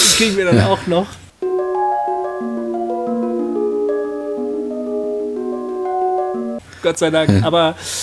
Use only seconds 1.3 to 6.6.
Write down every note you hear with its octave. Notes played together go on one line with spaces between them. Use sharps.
F#4
D5
G#5
F5
F#4
D5
A#3
F4
F5
B4
A#3
F4
D4
G#4
D4
D5
D4
G#4
B3
D#4
D#5
G#4
B3
D#4
F#4
D5
F#4
F#5
F#4
D5
A#3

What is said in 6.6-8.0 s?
Gott sei Dank. Aber